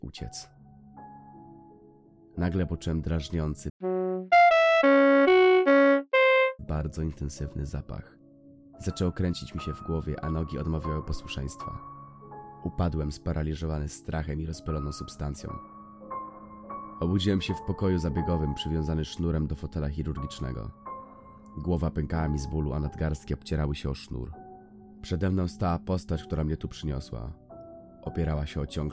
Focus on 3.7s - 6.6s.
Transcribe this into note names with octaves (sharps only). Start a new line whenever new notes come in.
F#3
F5
E5
C#4
F#4
C#4
C5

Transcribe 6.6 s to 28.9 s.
bardzo intensywny zapach. Zaczęło kręcić mi się w głowie, a nogi odmawiały posłuszeństwa. Upadłem sparaliżowany strachem i rozpaloną substancją. Obudziłem się w pokoju zabiegowym, przywiązany sznurem do fotela chirurgicznego. Głowa pękała mi z bólu, a nadgarstki obcierały się o sznur. Przede mną stała postać, która mnie tu przyniosła. Opierała się o ciąg